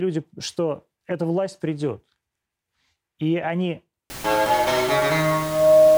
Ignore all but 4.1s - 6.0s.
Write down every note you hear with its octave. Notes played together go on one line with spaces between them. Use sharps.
G#2
A#2
B2
C#3
C#3
D#3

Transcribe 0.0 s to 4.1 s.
люди, что эта власть придет. И они